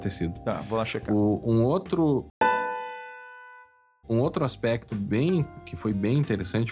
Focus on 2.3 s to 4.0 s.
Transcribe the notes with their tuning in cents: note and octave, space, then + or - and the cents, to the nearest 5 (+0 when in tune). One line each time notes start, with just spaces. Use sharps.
B4 +10 A5 +0